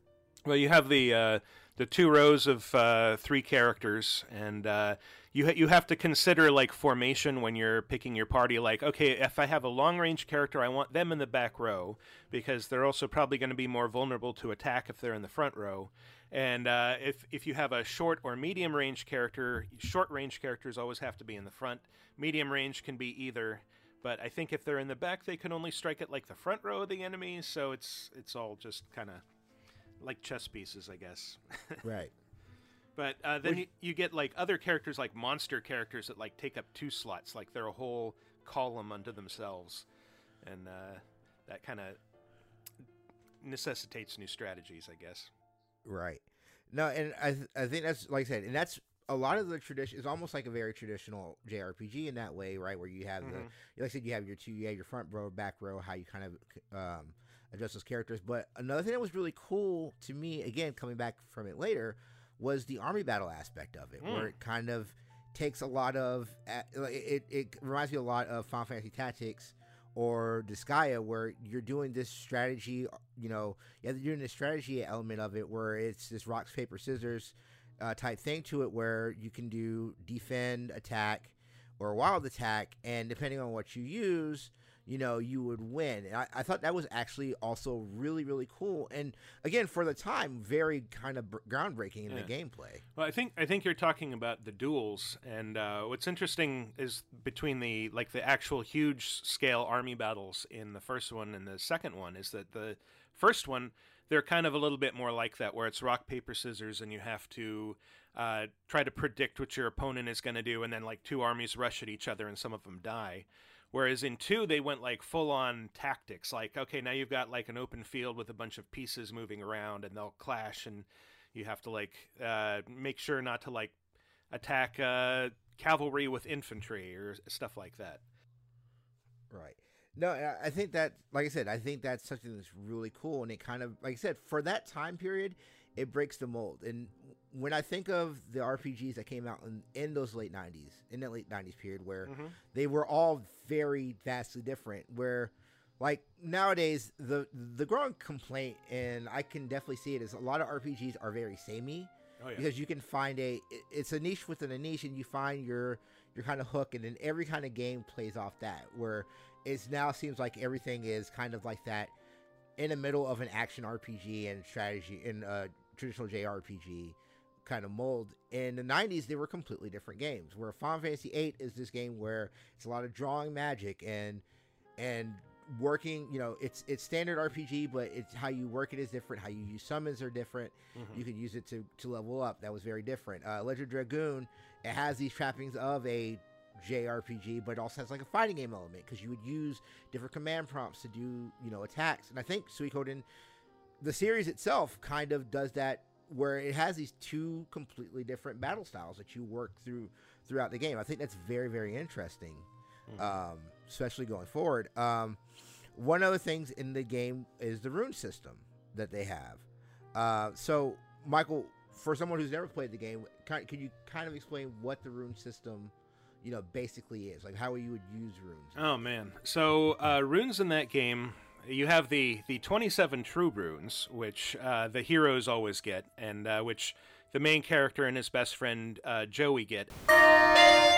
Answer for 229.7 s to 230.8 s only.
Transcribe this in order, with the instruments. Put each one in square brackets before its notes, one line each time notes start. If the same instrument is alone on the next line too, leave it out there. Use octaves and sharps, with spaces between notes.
[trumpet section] D#4 F4 [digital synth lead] D#5 [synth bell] D6 A#6
[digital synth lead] D5 [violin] F5